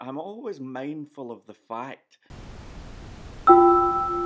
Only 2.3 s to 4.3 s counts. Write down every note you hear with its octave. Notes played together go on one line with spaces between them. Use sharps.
F4 G5 E6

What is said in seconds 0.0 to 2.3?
I'm always mindful of the fact